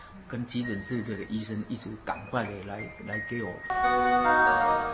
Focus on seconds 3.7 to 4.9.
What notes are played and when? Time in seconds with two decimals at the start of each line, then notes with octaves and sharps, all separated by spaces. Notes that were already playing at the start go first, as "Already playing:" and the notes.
Already playing: F#4
3.84 B3 F#5
4.04 F#4 F#5
4.24 D#4 F5
4.46 A#3 C#5
4.60 F5
4.66 A#3 D#5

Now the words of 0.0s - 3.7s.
跟急诊室的医生一直赶快的来来给我